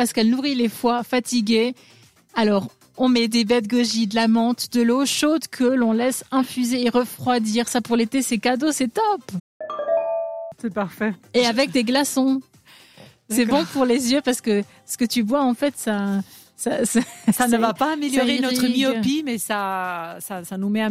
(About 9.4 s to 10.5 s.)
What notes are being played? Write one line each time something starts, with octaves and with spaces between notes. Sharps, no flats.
D#5
D6
D5
E5
A5